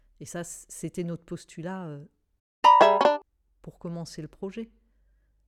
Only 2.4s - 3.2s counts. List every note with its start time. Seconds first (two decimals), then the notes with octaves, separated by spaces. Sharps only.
2.64 D5 A#5 B5
2.81 G3 G#4 E5
3.01 C#4 D4